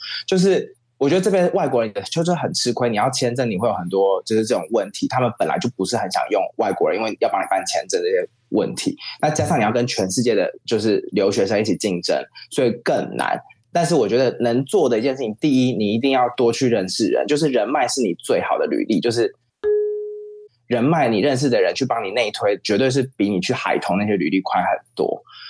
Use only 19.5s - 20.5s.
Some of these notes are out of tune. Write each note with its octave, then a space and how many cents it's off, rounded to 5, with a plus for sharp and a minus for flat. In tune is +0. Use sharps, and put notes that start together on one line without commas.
G#4 +15